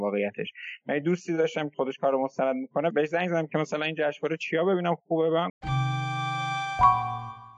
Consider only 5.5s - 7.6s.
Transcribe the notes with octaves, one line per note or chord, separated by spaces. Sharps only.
C3 D#3 G5 D6
A#2 F#5 B5 C#6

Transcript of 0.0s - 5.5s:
واقعیتش. من دوستی داشتم خودش کارو مستند می‌کنه بهش زنگ زدم که مثلا این جشنواره چیا ببینم خوبه؟ به من